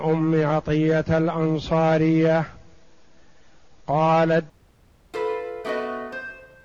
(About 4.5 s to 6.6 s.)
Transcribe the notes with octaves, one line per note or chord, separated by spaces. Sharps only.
F4 A4 B4
A3 B3 F#4 B4 D#5
C5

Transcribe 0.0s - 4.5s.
أم عطية الأنصارية قالت